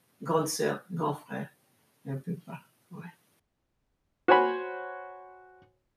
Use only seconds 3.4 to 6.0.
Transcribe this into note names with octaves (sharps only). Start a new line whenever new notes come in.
F#4 C5 C#5 G#5 B5